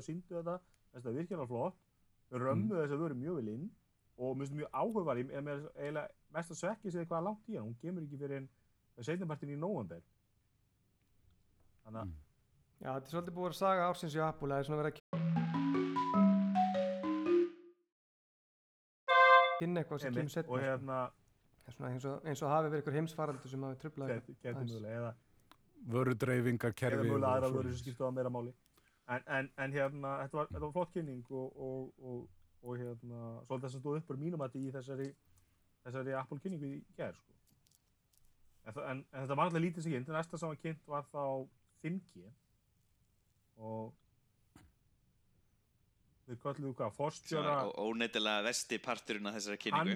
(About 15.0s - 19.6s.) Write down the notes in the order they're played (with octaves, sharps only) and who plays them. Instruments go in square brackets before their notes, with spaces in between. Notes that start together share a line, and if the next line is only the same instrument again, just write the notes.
[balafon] E3
A#3
C#4
F#4
B5
G3
F#5
C#5
D#4
F4
[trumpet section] C5 [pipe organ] F5 D6